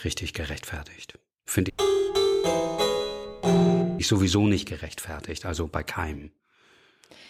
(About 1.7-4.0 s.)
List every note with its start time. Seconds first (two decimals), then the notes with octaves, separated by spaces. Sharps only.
1.79 F4 G4 G#4
2.15 F4 G4 A4
2.44 E3 D#4 C5
2.79 G#3 C#4 B4 D#5
3.44 A#1 C3 D#3 G5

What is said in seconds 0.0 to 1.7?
richtig gerechtfertigt. Finde